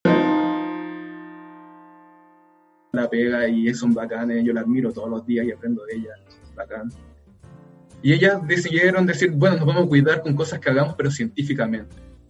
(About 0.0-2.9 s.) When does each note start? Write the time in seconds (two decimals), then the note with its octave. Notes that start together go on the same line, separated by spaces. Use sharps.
0.05 F3 D#4